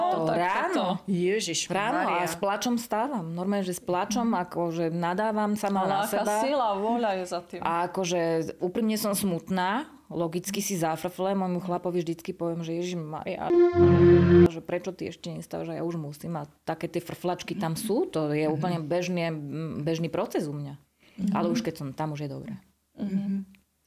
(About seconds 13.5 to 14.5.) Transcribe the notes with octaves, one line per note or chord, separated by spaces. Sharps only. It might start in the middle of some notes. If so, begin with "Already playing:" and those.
Already playing: F4
F#2 C#3 F3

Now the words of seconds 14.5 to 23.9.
že prečo ty ešte nestávaš, že ja už musím. A také tie frflačky tam sú, to je úplne bežný, bežný proces u mňa. Mm-hmm. Ale už keď som tam, už je dobré. Mm-hmm.